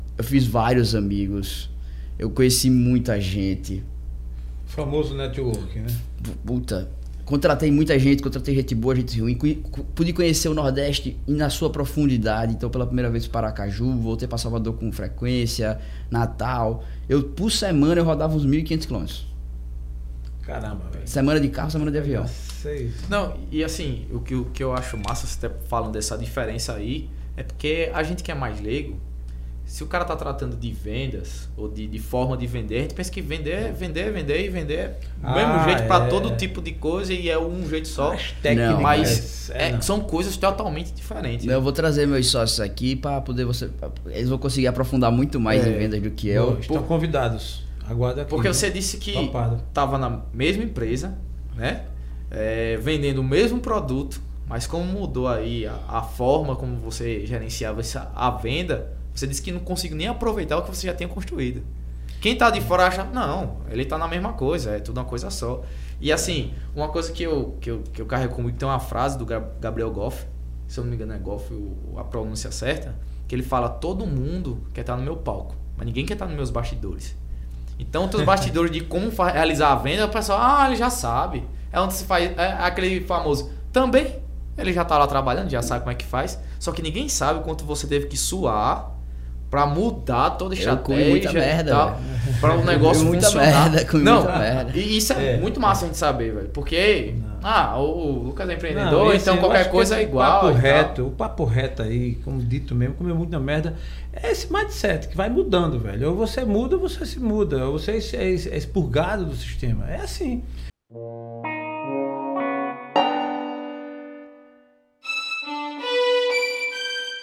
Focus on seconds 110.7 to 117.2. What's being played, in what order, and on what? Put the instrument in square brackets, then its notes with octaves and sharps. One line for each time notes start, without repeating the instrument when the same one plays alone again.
[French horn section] A#2
[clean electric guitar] D#4
[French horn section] C#3
[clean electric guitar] B3 F#4
[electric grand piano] B3 D4 [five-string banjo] G5 A#5
[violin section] E6
D4
B4
D7
G6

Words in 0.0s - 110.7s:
eu fiz vários amigos, eu conheci muita gente. Famoso network, né? Puta, contratei muita gente, contratei gente boa, gente ruim. Pude conhecer o Nordeste e na sua profundidade. Então, pela primeira vez para Aracaju, voltei para Salvador com frequência, Natal. Eu, por semana, eu rodava uns 1.500 quilômetros. Caramba, velho. Semana de carro, semana de avião. Sei. Não, e assim, o que, o que eu acho massa, você tá falando dessa diferença aí, é porque a gente que é mais leigo, se o cara tá tratando de vendas ou de, de forma de vender, a gente pensa que vender é vender, vender e vender do mesmo Ah, jeito para é. todo tipo de coisa e é um jeito só. As técnicas, Não, Mas é, é, não. são coisas totalmente diferentes. Eu vou trazer meus sócios aqui para poder você. Eles vão conseguir aprofundar muito mais É. em vendas do que eu. Estão convidados. Aguarda aqui. Porque né? você disse que estava na mesma empresa, né? É, vendendo o mesmo produto, mas como mudou aí a, a forma como você gerenciava essa, a venda, você disse que não conseguiu nem aproveitar o que você já tinha construído. Quem tá de fora acha, não, ele tá na mesma coisa, é tudo uma coisa só. E assim, uma coisa que eu, que eu, que eu carrego comigo, tem uma frase do Gab- Gabriel Goff, se eu não me engano é Goff a pronúncia certa, que ele fala, todo mundo quer estar no meu palco, mas ninguém quer estar nos meus bastidores. Então, os bastidores de como realizar a venda, o pessoal, ah, ele já sabe. É onde se faz, é aquele famoso, também. Ele já tá lá trabalhando, já sabe como é que faz. Só que ninguém sabe o quanto você teve que suar pra mudar toda a Eu estratégia comi muita e merda, velho. para o negócio muita funcionar. merda, comi Não, muita merda. e isso é, É. muito massa a gente saber, velho. Porque, Não. ah, o, Lucas é Não, empreendedor, esse, então eu qualquer coisa é igual. Papo tal. reto, o papo reto aí, como dito mesmo, comeu muita merda. É esse mindset que vai mudando, velho. Ou você muda ou você se muda. Ou você é, é expurgado do sistema. É assim.